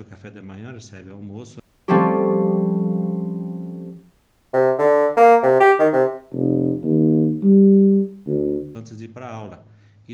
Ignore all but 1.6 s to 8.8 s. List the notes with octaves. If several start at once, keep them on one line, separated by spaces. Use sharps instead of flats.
F3 G3 A3 C4 C#4 G4
C3
D3
A#3
C3
G4
D#3
C3
F1
D#2
G3
D2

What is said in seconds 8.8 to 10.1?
antes de ir para a aula. E